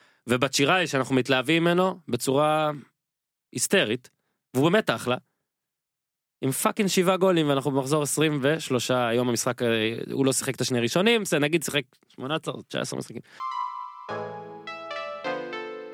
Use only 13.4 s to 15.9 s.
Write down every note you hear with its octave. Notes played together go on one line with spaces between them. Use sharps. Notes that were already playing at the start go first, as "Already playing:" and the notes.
Already playing: C6 D6 E6
B5
A2 E3 G#3 G#5
E5
D5
E5
D3 F3 B3 C5
A4